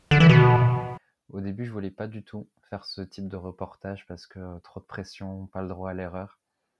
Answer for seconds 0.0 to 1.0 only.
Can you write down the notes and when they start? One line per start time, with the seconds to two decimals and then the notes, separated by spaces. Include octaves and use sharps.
0.11 D3
0.20 E3
0.29 B2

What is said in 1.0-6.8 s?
Au début, je voulais pas du tout faire ce type de reportage parce que euh, trop de pression, pas le droit à l'erreur.